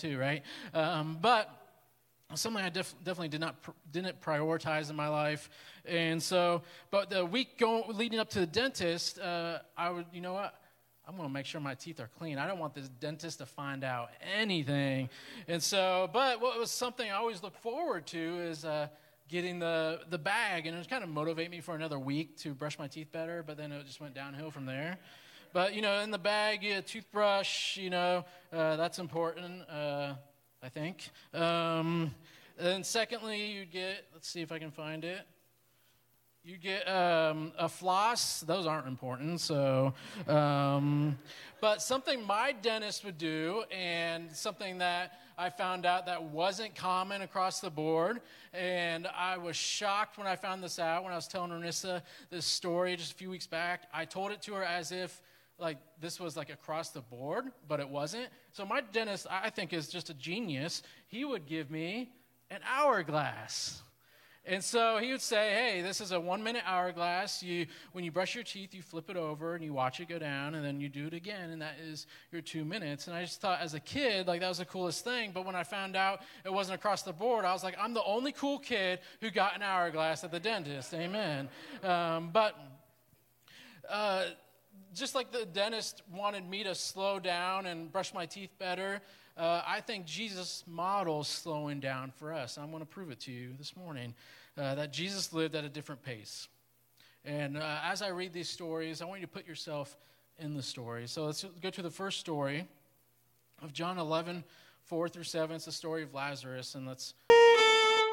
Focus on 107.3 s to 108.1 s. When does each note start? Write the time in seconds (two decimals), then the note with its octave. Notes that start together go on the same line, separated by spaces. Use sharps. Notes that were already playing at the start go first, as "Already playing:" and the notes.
Already playing: A#4
107.55 A4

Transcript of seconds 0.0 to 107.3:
too, right?" Um, but something I def- definitely did not pr- didn't prioritize in my life, and so. But the week going leading up to the dentist, uh, I would, you know what? I'm going to make sure my teeth are clean. I don't want this dentist to find out anything, and so. But what was something I always look forward to is. Uh, getting the, the bag, and it kind of motivate me for another week to brush my teeth better, but then it just went downhill from there. But, you know, in the bag, you toothbrush, you know, uh, that's important. Uh, I think. Um, and secondly, you'd get, let's see if I can find it. You get um, a floss. Those aren't important. So, um, but something my dentist would do, and something that I found out that wasn't common across the board, and I was shocked when I found this out. When I was telling Ernissa this story just a few weeks back, I told it to her as if like this was like across the board, but it wasn't. So my dentist, I think, is just a genius. He would give me an hourglass. And so he would say, "Hey, this is a one-minute hourglass. You, when you brush your teeth, you flip it over and you watch it go down, and then you do it again, and that is your two minutes." And I just thought, as a kid, like that was the coolest thing. But when I found out it wasn't across the board, I was like, "I'm the only cool kid who got an hourglass at the dentist." Amen. Um, but uh, just like the dentist wanted me to slow down and brush my teeth better, uh, I think Jesus models slowing down for us. I'm going to prove it to you this morning uh, that Jesus lived at a different pace. And uh, as I read these stories, I want you to put yourself in the story. So let's go to the first story of John 11, 4 through 7. It's the story of Lazarus, and let's